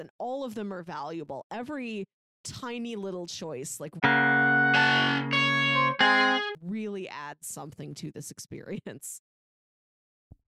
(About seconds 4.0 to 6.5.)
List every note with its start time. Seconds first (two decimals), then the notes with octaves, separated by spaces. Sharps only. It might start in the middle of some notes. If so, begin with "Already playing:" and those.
4.04 C#3 A#3 F#5
4.75 C#4 A5
5.33 C#5
5.75 C5
6.01 G#3 C4 G#4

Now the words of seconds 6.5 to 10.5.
really adds something to this experience.